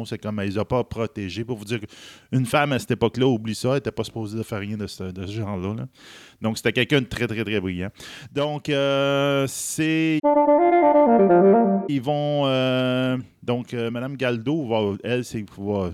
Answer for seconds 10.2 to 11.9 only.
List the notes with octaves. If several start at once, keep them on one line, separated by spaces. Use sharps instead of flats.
D4
D4
D4
F4
F4
D4
D4
A#3
G3
F3
G3
A#3
G3